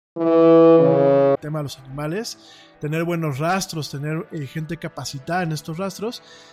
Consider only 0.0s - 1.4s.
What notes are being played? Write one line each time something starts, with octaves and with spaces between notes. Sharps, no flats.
E3
C#3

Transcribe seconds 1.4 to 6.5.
tema de los animales, tener buenos rastros, tener eh, gente capacitada en estos rastros,